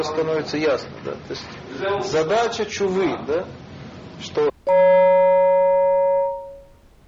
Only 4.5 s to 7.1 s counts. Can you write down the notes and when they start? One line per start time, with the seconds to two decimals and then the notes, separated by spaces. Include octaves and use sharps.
4.67 C#5 A#5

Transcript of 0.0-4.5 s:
становится ясно. Да? То есть задача чувы, да, что